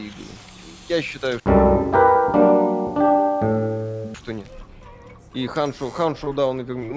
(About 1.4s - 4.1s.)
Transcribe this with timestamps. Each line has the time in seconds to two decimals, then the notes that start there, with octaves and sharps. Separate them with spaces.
1.46 C2 F#2 G3 G#3 A4
1.93 E4 G4 A#4 B4
2.34 F#3 G3 A#3 D4
2.96 D4 G4
3.42 A2